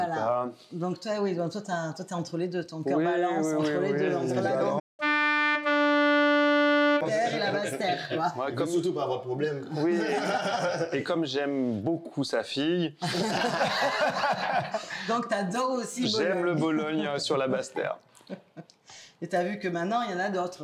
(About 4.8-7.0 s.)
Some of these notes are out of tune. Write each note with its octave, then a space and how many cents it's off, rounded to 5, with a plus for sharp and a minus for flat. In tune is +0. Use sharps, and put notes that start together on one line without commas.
D4 +25
D4 -10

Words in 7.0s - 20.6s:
Nanterre et la Basse-Terre. vois. Moi, Comme surtout pas avoir de problème. Oui. Et comme j'aime beaucoup sa fille, Donc t'adores aussi j'aime le Bologne. Bologne sur la Basse-Terre. Et t'as vu que maintenant, il y en a d'autres.